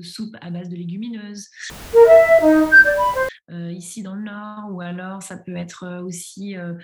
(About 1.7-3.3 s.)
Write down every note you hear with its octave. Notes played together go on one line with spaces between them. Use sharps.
A#4
E5
D#4
G6
D5
B5
C5